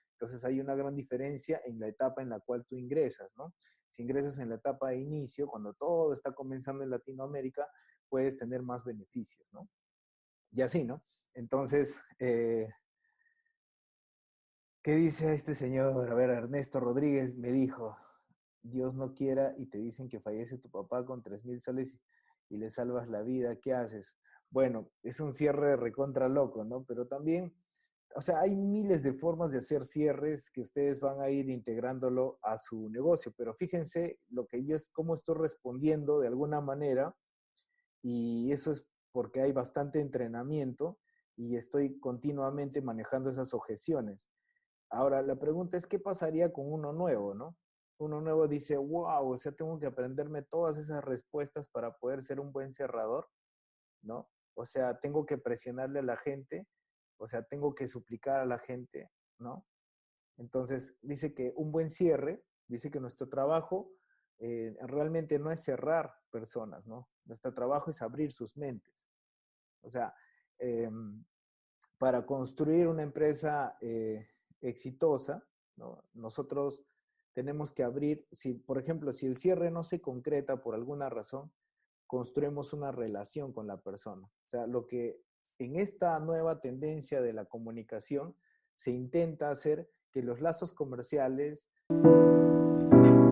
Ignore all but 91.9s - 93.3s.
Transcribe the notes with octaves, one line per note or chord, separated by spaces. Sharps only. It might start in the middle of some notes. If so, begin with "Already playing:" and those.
Already playing: E3 D4
E3 B3 D4
B2 G3 C#4 E4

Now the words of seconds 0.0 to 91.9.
Entonces hay una gran diferencia en la etapa en la cual tú ingresas, ¿no? Si ingresas en la etapa de inicio, cuando todo está comenzando en Latinoamérica, puedes tener más beneficios, ¿no? Y así, ¿no? Entonces, eh, ¿qué dice este señor? A ver, Ernesto Rodríguez me dijo, Dios no quiera y te dicen que fallece tu papá con tres mil soles y le salvas la vida, ¿qué haces? Bueno, es un cierre recontra loco, ¿no? Pero también, o sea, hay miles de formas de hacer cierres que ustedes van a ir integrándolo a su negocio, pero fíjense lo que yo es, cómo estoy respondiendo de alguna manera y eso es porque hay bastante entrenamiento y estoy continuamente manejando esas objeciones. Ahora, la pregunta es, ¿qué pasaría con uno nuevo, no? Uno nuevo dice, wow, o sea, tengo que aprenderme todas esas respuestas para poder ser un buen cerrador, ¿no? O sea, tengo que presionarle a la gente, o sea, tengo que suplicar a la gente, ¿no? Entonces, dice que un buen cierre, dice que nuestro trabajo eh, realmente no es cerrar personas, ¿no? Nuestro trabajo es abrir sus mentes. O sea, Em, para construir una empresa eh, exitosa, nosotros tenemos que abrir, si, por ejemplo, si el cierre no se concreta por alguna razón, construimos una relación con la persona. O sea, lo que en esta nueva tendencia de la comunicación se intenta hacer que los lazos comerciales